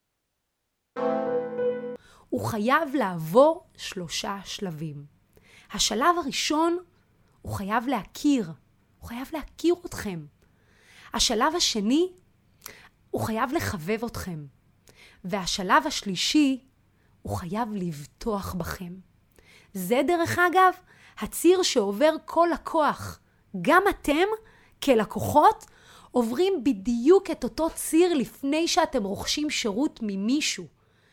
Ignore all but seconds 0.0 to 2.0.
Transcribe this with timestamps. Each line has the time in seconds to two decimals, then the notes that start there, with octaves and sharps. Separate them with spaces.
0.96 E3 A3 C4 B4
1.27 B4
1.58 B4